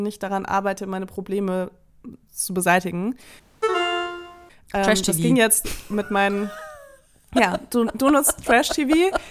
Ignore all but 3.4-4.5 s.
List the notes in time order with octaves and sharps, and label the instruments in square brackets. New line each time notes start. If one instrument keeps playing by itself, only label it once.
[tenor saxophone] A4
F#4
F4